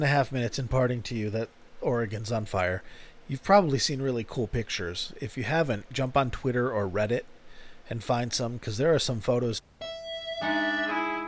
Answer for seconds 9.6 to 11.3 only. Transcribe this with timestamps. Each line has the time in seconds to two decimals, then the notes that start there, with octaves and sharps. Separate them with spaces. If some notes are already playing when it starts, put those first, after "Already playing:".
9.82 E5
10.41 G#3 D4 D#4 F#5
10.86 E4 G#4